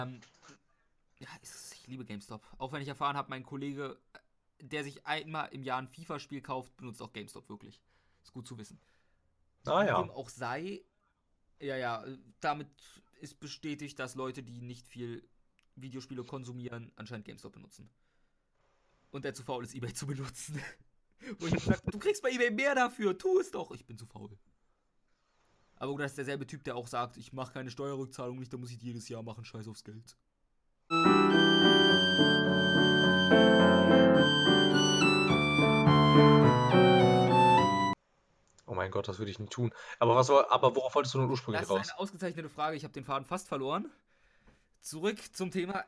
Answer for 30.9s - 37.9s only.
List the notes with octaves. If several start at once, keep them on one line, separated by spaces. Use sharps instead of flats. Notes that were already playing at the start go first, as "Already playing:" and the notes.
Already playing: E3 E6
G3 D4 F#4
E3 G6
G3 D4 F#4
F#2
D3 A3 D4 F#4
F#2 G6
D3 A3 D4 F#4
F#2
E3 A3 C4
F#2
E3 A3 C4
D3 G6
G3 D4 F#4
D3 F#6
G3 D4 F#4 E6
D2 D6
D3 A3
D2 C6
D3 A3
B2 B5
F#3 C4 F#4 G5
B2 F#5
F#3 C4 F#4 A5
G2 B5